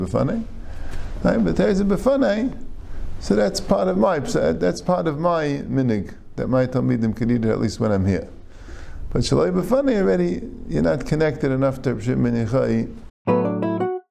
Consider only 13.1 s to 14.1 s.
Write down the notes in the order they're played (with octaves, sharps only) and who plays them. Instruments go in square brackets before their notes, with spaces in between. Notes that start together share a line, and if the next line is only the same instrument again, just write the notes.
[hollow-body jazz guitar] A2 F#3 A3 B3 B4
D4 D5
E4 E5
F#4 F#5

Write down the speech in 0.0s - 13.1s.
Befane? Right? But there's a Befane, so that's part of my that's part of my minig that my Talmidim can eat it at least when I'm here. But Shalei Befane already, you're not connected enough to Shimon